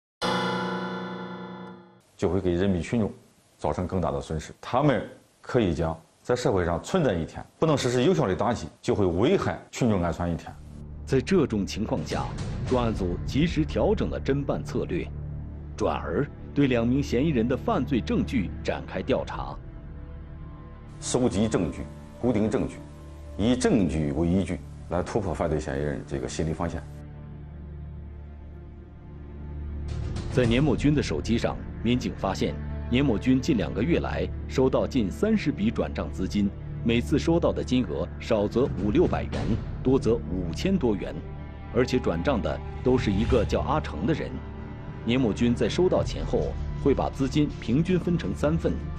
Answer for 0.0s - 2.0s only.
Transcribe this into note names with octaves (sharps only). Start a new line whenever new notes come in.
F#2 B2 D#3 F3 D4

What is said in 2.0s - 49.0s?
就会给人民群众造成更大的损失。他们可以讲，在社会上存在一天，不能实施有效的打击，就会危害群众安全一天。在这种情况下，专案组及时调整了侦办策略，转而对两名嫌疑人的犯罪证据展开调查，收集证据、固定证据，以证据为依据来突破犯罪嫌疑人这个心理防线。在年某军的手机上，民警发现年某军近两个月来收到近三十笔转账资金。每次收到的金额少则五六百元，多则五千多元，而且转账的都是一个叫阿成的人。年某军在收到钱后，会把资金平均分成三份，